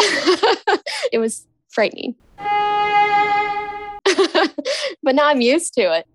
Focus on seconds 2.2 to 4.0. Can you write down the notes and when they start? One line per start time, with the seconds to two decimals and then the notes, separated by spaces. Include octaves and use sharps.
2.41 G#4